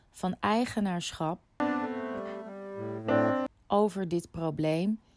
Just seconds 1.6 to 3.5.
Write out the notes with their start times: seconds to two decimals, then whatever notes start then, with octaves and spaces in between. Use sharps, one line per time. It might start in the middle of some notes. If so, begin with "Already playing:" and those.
Already playing: B3 C4 D4
1.81 A3
2.13 G3
2.45 G3
2.77 A2
3.08 C4 D4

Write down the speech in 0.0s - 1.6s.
van eigenaarschap